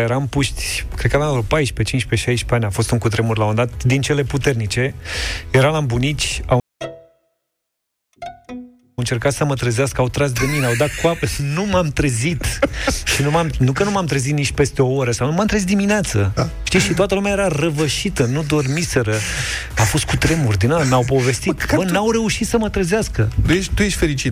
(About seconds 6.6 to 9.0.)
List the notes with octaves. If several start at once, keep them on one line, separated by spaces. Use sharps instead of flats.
E4 A#4 B4 C#5 E5
F5 F#5
B3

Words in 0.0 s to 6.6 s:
eram puști, cred că aveam 14, 15, 16 ani, a fost un cutremur la un dat, din cele puternice. Eram la bunici, au